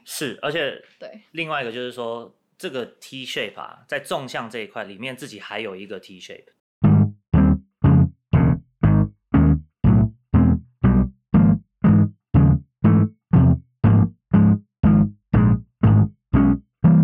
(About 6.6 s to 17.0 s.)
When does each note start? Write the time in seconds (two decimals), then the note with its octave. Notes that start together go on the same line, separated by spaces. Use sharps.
6.84 G#2 D#3 G3
7.33 D#2 D3 G3 C4
7.84 F2 C#3 F3 G#3
8.33 E1 D2 C#3
8.83 G#1 G#2 D#3
9.34 D#2 D#3 G#3 C#4
9.84 B1 A2 F#3
10.34 E2 B2 G#3 C4
10.83 B1 B2 G3
11.34 G#1 G#2 F3 A#3
11.84 G#2 E3 G#3
12.34 D#2 C#3 F3 G#3
12.84 G#2 E3 A3
13.33 E2 C3 F3
13.84 A1 G#2 F3 A#3
14.34 G#2 F3 G#3
14.83 G#1 G#2 F3
15.33 A#1 G#2 F3 G#3
15.83 A1 G#2 D#3 G#3
16.33 B1 B2 G#3 C#4
16.84 E3 G3 A#3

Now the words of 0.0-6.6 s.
是，而且对另外一个就是说，这个 T shape 啊，在纵向这一块里面，自己还有一个 T shape。